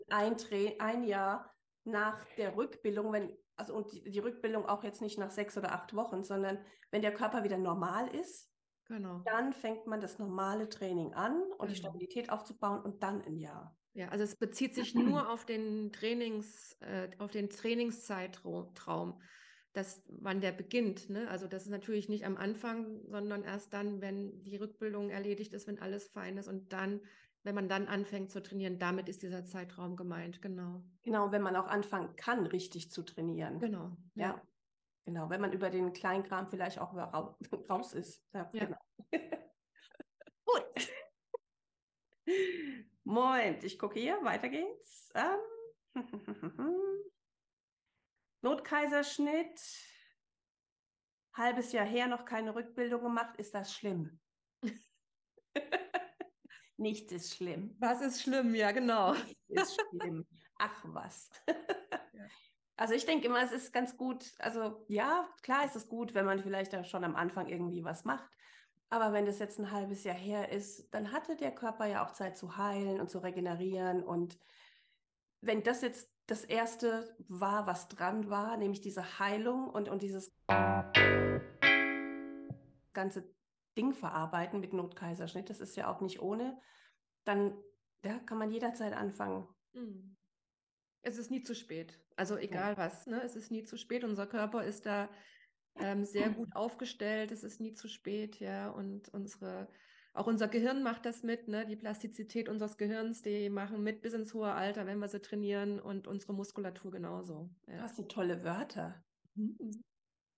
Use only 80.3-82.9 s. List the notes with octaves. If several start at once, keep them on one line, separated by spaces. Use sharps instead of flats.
G2 F#3
G1 B3 E4 C#5 D#5 A#5
C#4 E4 G#4 G5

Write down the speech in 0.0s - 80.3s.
Ein, Tra ein Jahr nach der Rückbildung, wenn, also und die, die Rückbildung auch jetzt nicht nach sechs oder acht Wochen, sondern wenn der Körper wieder normal ist, Genau. dann fängt man das normale Training an und die Genau. Stabilität aufzubauen und dann ein Jahr. Ja, also es bezieht sich nur auf den Trainings, äh, auf den Trainingszeitraum, dass wann der beginnt. Ne? Also das ist natürlich nicht am Anfang, sondern erst dann, wenn die Rückbildung erledigt ist, wenn alles fein ist und dann, wenn man dann anfängt zu trainieren, damit ist dieser Zeitraum gemeint, genau. Genau, wenn man auch anfangen kann, richtig zu trainieren. Genau. Ja, genau. Wenn man über den Kleinkram vielleicht auch raus ist. Ja, Ja. genau. Gut. Moment, ich gucke hier, weiter geht's. Ähm, Notkaiserschnitt, halbes Jahr her noch keine Rückbildung gemacht, ist das schlimm? Nichts ist schlimm. Was ist schlimm? Ja, genau. Nichts ist schlimm. Ach was. Also ich denke immer, es ist ganz gut. Also ja, klar ist es gut, wenn man vielleicht da schon am Anfang irgendwie was macht. Aber wenn das jetzt ein halbes Jahr her ist, dann hatte der Körper ja auch Zeit zu heilen und zu regenerieren. Und wenn das jetzt das erste war, was dran war, nämlich diese Heilung und, und dieses